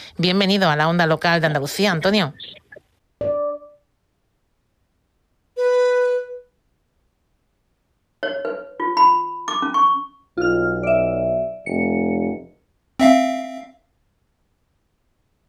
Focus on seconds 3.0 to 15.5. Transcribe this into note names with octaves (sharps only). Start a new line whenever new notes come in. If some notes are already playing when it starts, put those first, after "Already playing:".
D5
B4
C#5
B4
F4
B5
D6
C#4
C#6
B1 F4 F6
D5 E5
F1 C#7
C4 E5 F5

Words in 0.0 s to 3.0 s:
Bienvenido a la onda local de Andalucía, Antonio.